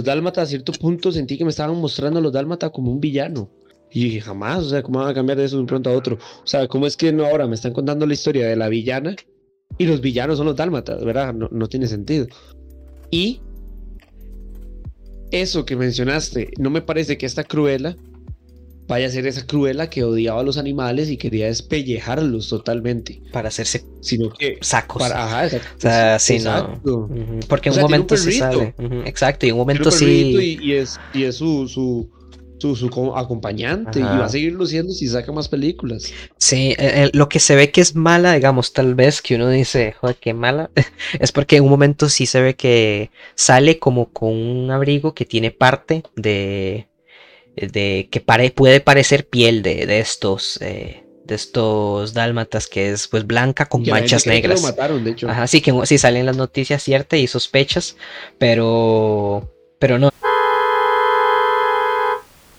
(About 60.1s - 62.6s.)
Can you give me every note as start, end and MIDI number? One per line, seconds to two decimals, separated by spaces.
60.24 62.12 68
60.24 62.12 69
60.24 62.12 71
60.24 62.12 80
60.24 62.12 84
60.24 62.12 91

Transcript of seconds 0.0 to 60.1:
dálmatas, a cierto punto sentí que me estaban mostrando a los dálmatas como un villano. Y dije, jamás, o sea, ¿cómo van a cambiar de eso de un pronto a otro? O sea, ¿cómo es que no ahora me están contando la historia de la villana y los villanos son los dálmatas, ¿verdad? No, no tiene sentido. Y eso que mencionaste, no me parece que esta cruela vaya a ser esa cruela que odiaba a los animales y quería despellejarlos totalmente. Para hacerse sino que sacos. Para, ajá, exacto. O sea, sí, no. Porque en un momento sí sale. Exacto, y en un momento sí. Y, es, y es su, su su, acompañante y va a seguir luciendo si saca más películas. Sí, eh, eh, lo que se ve que es mala, digamos, tal vez que uno dice, joder, qué mala, es porque en un momento sí se ve que sale como con un abrigo que tiene parte de, de que puede parecer piel de, estos. Eh, de estos dálmatas que es pues blanca con manchas negras. mataron, de hecho. Ajá, sí que sí salen las noticias ciertas y sospechas, pero pero no,